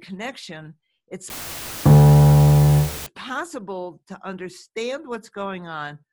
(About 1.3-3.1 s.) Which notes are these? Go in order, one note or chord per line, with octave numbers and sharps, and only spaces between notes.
D2